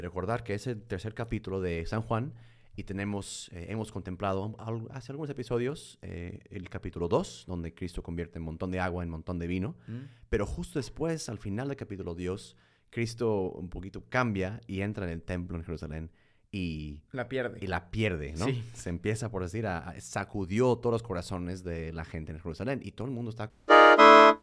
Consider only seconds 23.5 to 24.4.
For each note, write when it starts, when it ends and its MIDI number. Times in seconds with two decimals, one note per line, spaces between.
23.70 23.93 63
23.70 23.93 65
23.70 23.93 68
23.70 23.93 70
23.70 23.93 74
23.98 24.29 57
23.98 24.29 62
23.98 24.29 64
23.98 24.29 76
23.98 24.29 84
23.98 24.29 87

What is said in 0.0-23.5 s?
recordar que es el tercer capítulo de San Juan y tenemos, eh, hemos contemplado hace algunos episodios eh, el capítulo 2, donde Cristo convierte un montón de agua en un montón de vino. ¿Mm? Pero justo después, al final del capítulo Dios, Cristo un poquito cambia y entra en el templo en Jerusalén y, La pierde. y la pierde, ¿no? Sí. Se empieza, por decir, a, a- sacudió todos los corazones de la gente en Jerusalén y todo el mundo está